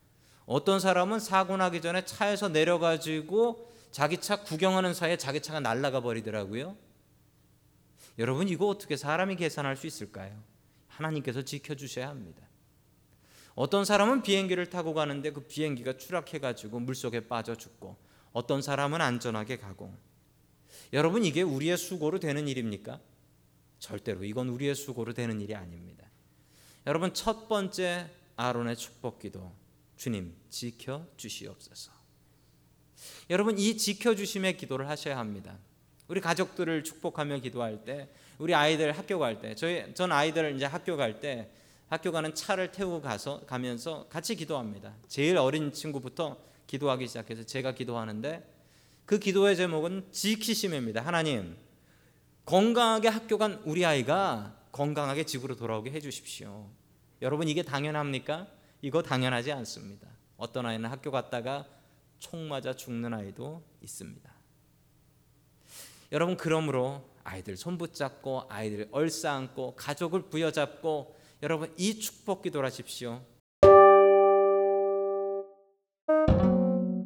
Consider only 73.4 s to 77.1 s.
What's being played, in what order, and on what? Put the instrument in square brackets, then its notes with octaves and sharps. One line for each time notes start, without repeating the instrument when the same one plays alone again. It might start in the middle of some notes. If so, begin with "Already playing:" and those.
[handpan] G4 D5
[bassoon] D#4
[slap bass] A1 F#2 D#3 [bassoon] C4
[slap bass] F#3 A#3 B3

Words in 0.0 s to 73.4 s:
어떤 사람은 사고 나기 전에 차에서 내려가지고 자기 차 구경하는 사이에 자기 차가 날아가 버리더라고요. 여러분 이거 어떻게 사람이 계산할 수 있을까요? 하나님께서 지켜주셔야 합니다. 어떤 사람은 비행기를 타고 가는데 그 비행기가 추락해가지고 물속에 빠져 죽고 어떤 사람은 안전하게 가고 여러분 이게 우리의 수고로 되는 일입니까? 절대로 이건 우리의 수고로 되는 일이 아닙니다. 여러분 첫 번째 아론의 축복기도 주님 지켜 주시옵소서. 여러분 이 지켜 주심의 기도를 하셔야 합니다. 우리 가족들을 축복하며 기도할 때, 우리 아이들 학교 갈 때, 저희 전 아이들 이제 학교 갈 때 학교 가는 차를 태우고 가서 가면서 같이 기도합니다. 제일 어린 친구부터 기도하기 시작해서 제가 기도하는데 그 기도의 제목은 지키심입니다. 하나님, 건강하게 학교 간 우리 아이가 건강하게 집으로 돌아오게 해 주십시오. 여러분, 이게 당연합니까? 이거 당연하지 않습니다. 어떤 아이는 학교 갔다가 총 맞아 죽는 아이도 있습니다. 여러분, 그러므로 아이들 손 붙잡고 아이들 얼싸안고 가족을 부여잡고 여러분 이 축복 기도를 하십시오.